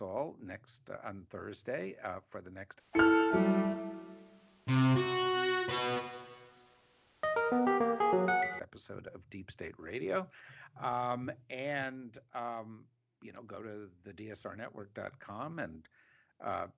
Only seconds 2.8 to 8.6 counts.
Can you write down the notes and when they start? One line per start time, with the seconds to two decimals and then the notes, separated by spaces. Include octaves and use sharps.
2.95 E4 A4 F6 C#7
3.33 F#3 G3 A3
4.68 C3
4.97 F#4
5.70 F#4 B4
7.23 D#5
7.36 A#4
7.52 B3
7.67 G4
7.80 A#3
8.00 G#4
8.13 F#3
8.28 F#5
8.43 B6